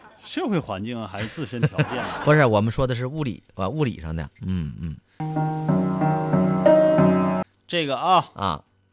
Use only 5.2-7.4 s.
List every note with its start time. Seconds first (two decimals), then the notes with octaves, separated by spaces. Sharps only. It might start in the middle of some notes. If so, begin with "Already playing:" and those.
Already playing: D#3
5.36 D#3
5.69 F#2
6.01 D#3
6.33 F#2
6.66 D#4
6.98 F#2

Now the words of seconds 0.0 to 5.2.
社会环境啊，还是自身条件啊？不是，我们说的是物理啊，物理上的。嗯嗯